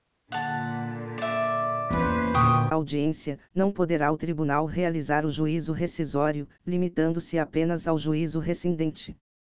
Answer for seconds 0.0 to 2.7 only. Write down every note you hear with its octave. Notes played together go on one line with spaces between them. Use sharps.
A#2 D3 F#5 A5
D5 E5
E2 A#3 C#4 B4 C5
D2 A#2 G5 C#6 D#6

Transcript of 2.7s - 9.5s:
audiência, não poderá o tribunal realizar o juízo rescisório, limitando-se apenas ao juízo rescindente.